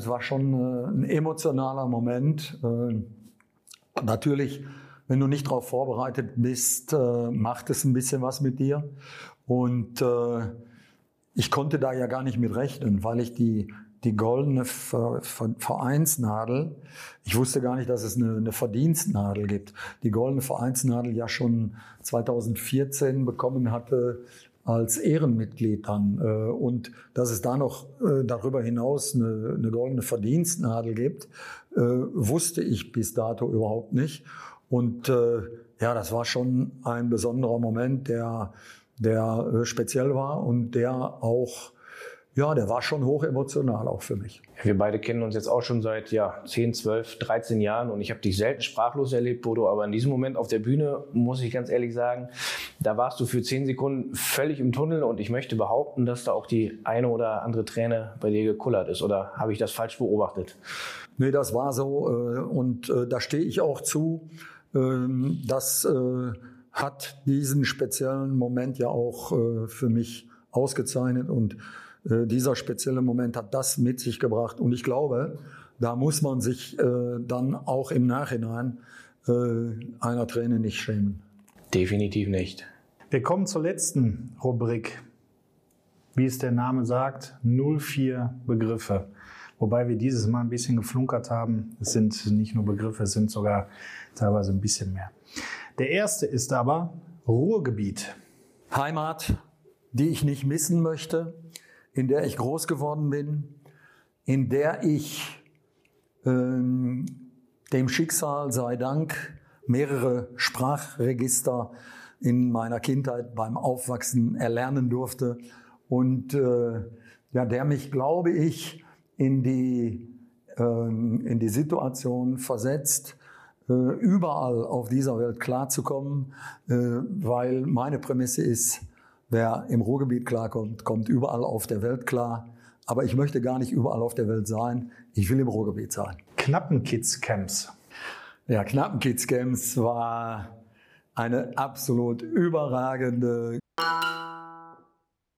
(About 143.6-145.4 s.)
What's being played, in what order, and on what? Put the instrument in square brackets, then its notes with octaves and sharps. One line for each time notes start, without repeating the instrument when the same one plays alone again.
[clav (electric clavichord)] E3 [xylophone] B4 B5 F#6
[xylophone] F6 F7 F#7